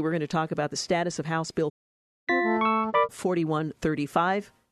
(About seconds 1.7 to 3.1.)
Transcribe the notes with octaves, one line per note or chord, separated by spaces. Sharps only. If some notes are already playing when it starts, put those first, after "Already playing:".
C4 F4 A6 B6
A3
C#6 E6
A#4 D5 B5 D6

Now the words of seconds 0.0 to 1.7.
we're going to talk about the status of House Bill